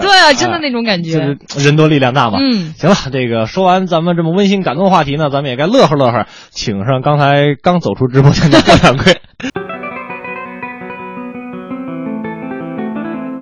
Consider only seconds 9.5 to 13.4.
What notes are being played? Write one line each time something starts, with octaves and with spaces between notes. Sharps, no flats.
F#3 G4
E5
B3
D5
B3 C5
F#3 B4
F#3 B4
C5
B3
B3 B4
F#3
B4
F#3
B3
B3
F#3
C4
E3
A3
E3 A4
C4
G4
E3
A3 F#4
E3 D4
E4
C4